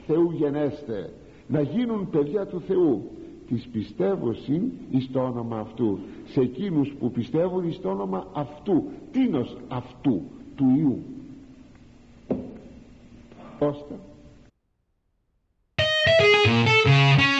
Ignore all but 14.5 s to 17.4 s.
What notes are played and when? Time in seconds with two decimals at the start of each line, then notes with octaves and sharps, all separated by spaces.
15.79 D#5
16.07 E5
16.20 G#4
16.34 G#4
16.46 A#2
16.66 A4
16.86 C#3
17.18 C#4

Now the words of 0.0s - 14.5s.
Θεού γενέστε να γίνουν παιδιά του Θεού. Της πιστεύωσιν εις το όνομα αυτού. Σε εκείνους που πιστεύουν εις το όνομα αυτού τίνος αυτού του Ιού. Ώστε